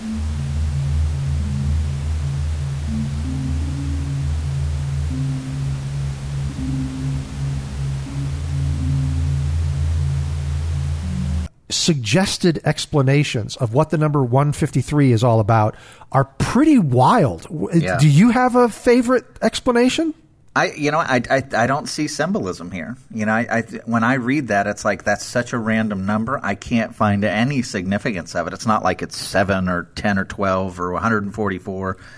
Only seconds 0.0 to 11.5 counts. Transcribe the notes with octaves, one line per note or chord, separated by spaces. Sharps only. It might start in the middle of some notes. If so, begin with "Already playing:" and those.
Already playing: A3
D#2
C#3
D#2
C#3
D#2
C#3
D#2
C#3 G#3
D#2
C#3
D#2
C#3
D#2
C#3
D#2
C#3 A3
D#2
C#3 C4
D#2
C#3 C#4
D#2
C#3
D#2
C#3
D#2
C#3
D#2
C#3 C4
C#2
C#3
C#2
C#3
C#2
C#3
C#2
C#4
C#3 C4
C#2
C#3
C#2
C#3
C#2
C#3
C#2
C#3 C#4
E2
C#3
E2
A3
C#3 C4
E2
C#3
E2
C#3
E2
C#3
E2
C#3
E2
C#3
E2
C#3 F#3
D#2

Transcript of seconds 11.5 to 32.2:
suggested explanations of what the number 153 is all about are pretty wild. Yeah. Do you have a favorite explanation? I, you know, I, I, I don't see symbolism here. You know, I, I, when I read that, it's like that's such a random number. I can't find any significance of it. It's not like it's seven or ten or twelve or 144.